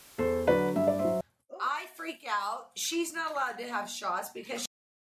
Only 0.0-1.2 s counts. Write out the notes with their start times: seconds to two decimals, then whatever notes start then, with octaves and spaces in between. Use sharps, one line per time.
0.18 E2 A4 C5
0.47 D3 F#3 B4 D5
0.76 G2 E5
0.87 D5
0.99 C5 E5
1.04 F#3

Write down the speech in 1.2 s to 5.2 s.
I freak out. She's not allowed to have shots because